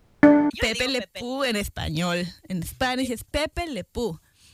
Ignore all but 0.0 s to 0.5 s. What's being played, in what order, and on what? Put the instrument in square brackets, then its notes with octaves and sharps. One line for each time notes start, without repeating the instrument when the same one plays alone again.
[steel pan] D4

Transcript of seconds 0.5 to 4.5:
Pepe Le Pew en español. En Spanish es Pepe Le Pew.